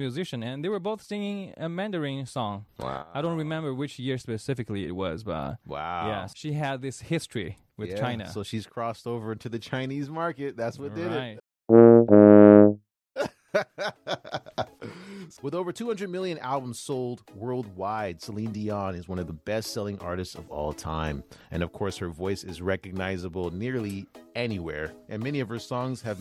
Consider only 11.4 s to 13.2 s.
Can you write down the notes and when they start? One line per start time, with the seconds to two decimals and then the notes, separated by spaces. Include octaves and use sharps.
11.71 A#2
12.10 G#2